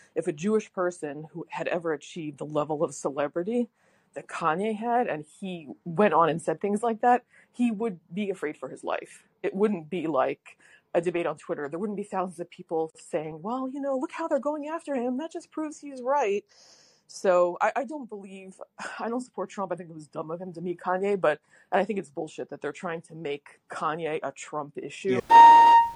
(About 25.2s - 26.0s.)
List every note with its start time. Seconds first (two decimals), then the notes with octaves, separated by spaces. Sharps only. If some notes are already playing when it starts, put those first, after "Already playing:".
25.32 A#5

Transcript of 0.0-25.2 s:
if a Jewish person who had ever achieved the level of celebrity that Kanye had, and he went on and said things like that, he would be afraid for his life. It wouldn't be like a debate on Twitter. There wouldn't be thousands of people saying, well, you know, look how they're going after him. That just proves he's right. So I, I don't believe, I don't support Trump. I think it was dumb of him to meet Kanye, but I think it's bullshit that they're trying to make Kanye a Trump issue.